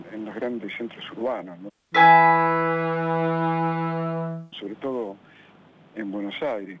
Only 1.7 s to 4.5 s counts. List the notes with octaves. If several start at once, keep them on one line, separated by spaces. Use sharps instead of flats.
E3 B4 E5 G#5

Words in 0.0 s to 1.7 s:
los grandes centros urbanos, ¿no?